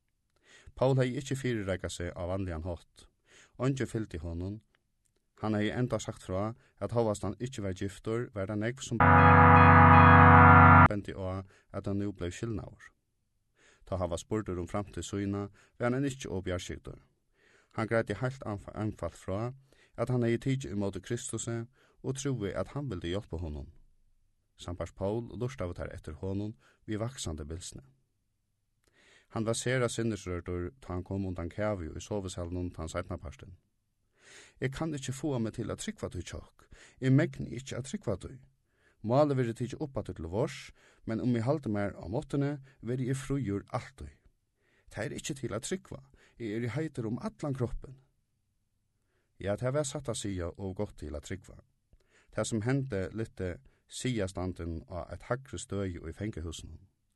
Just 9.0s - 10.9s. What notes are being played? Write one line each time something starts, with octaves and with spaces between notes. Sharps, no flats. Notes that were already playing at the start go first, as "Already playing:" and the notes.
Already playing: F#2 C#3 E3 B3
G#5
G#5
G#5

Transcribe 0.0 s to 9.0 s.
Paul hei ikkje fyrirreika seg av vanligan hatt. Onge fyllt i honom. Han hei enda sagt fra at hovast han ikkje var giftor, var det nekv som